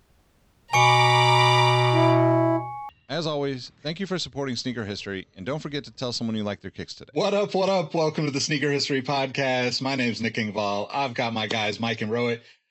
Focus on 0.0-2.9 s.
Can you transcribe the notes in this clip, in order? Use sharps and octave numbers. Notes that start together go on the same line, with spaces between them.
B2 G#5 A#5 B5 C#6 D6 C#7
E4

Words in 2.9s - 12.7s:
As always, thank you for supporting Sneaker History, and don't forget to tell someone you like their kicks today. What up, what up? Welcome to the Sneaker History Podcast. My name's Nick Engvall. I've got my guys, Mike and Rohit.